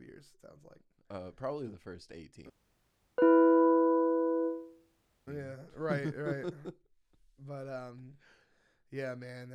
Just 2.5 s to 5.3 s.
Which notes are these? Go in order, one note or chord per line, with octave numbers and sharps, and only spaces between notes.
E4 B4